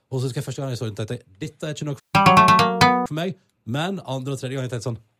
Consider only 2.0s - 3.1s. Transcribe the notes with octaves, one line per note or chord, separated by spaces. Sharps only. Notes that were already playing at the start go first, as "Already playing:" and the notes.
G3
F#3
A3
A3
A#3
B3